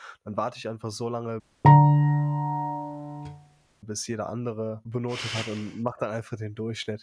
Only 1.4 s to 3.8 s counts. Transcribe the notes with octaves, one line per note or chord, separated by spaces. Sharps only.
D3 A#5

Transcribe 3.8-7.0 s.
bis jeder andere benotet hat und mache dann einfach den Durchschnitt.